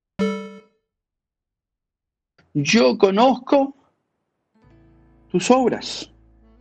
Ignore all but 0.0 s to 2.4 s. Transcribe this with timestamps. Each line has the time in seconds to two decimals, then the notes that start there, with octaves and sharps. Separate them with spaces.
0.19 G3 A4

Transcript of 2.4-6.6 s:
yo conozco tus obras,